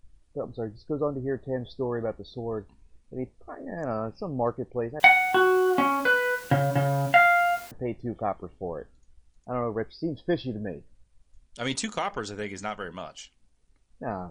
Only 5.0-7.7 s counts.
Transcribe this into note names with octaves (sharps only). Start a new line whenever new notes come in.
F#5
F#4
C#4
B4
C#3
C#3
F5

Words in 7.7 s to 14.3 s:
paid two coppers for it. I don't know, Rich. Seems fishy to me. I mean, two coppers, I think, is not very much. No,